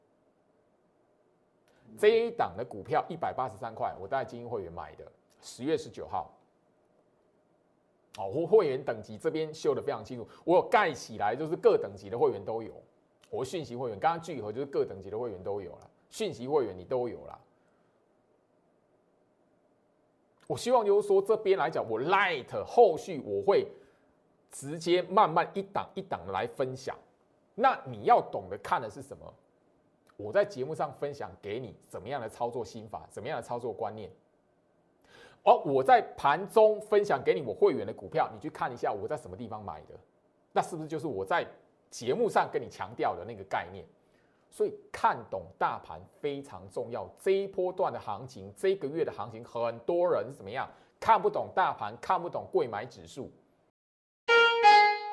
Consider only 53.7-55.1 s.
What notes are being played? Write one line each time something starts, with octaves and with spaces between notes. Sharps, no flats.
A#4
G#4